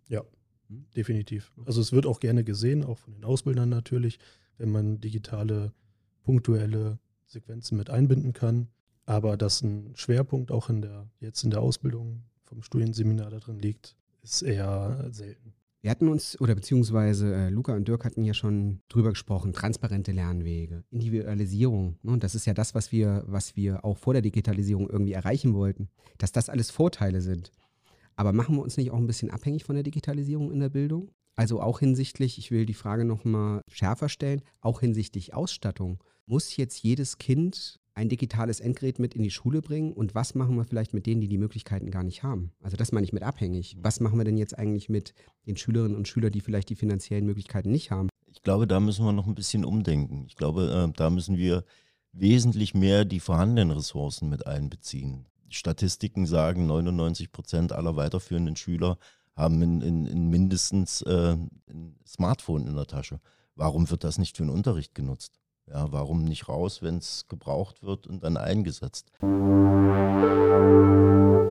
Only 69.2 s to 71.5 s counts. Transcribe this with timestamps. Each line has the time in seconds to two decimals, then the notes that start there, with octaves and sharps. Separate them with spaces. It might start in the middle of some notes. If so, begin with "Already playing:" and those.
69.23 G2
70.22 A4
70.81 A4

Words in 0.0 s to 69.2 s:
Ja? Definitiv. Also es wird auch gerne gesehen, auch von den Ausbildern natürlich, wenn man digitale, punktuelle Sequenzen mit einbinden kann. Aber dass ein Schwerpunkt auch in der, jetzt in der Ausbildung vom Studienseminar da drin liegt, ist eher selten. Wir hatten uns, oder beziehungsweise äh, Luca und Dirk hatten ja schon drüber gesprochen, transparente Lernwege, Individualisierung. Ne? Und das ist ja das, was wir, was wir auch vor der Digitalisierung irgendwie erreichen wollten, dass das alles Vorteile sind. Aber machen wir uns nicht auch ein bisschen abhängig von der Digitalisierung in der Bildung? Also auch hinsichtlich, ich will die Frage nochmal schärfer stellen, auch hinsichtlich Ausstattung. Muss jetzt jedes Kind ein digitales Endgerät mit in die Schule bringen und was machen wir vielleicht mit denen, die die Möglichkeiten gar nicht haben? Also das meine ich mit abhängig. Was machen wir denn jetzt eigentlich mit den Schülerinnen und Schülern, die vielleicht die finanziellen Möglichkeiten nicht haben? Ich glaube, da müssen wir noch ein bisschen umdenken. Ich glaube, äh, da müssen wir wesentlich mehr die vorhandenen Ressourcen mit einbeziehen. Statistiken sagen, 99 Prozent aller weiterführenden Schüler haben in, in, in mindestens äh, ein Smartphone in der Tasche. Warum wird das nicht für den Unterricht genutzt? Ja, warum nicht raus, wenn es gebraucht wird und dann eingesetzt?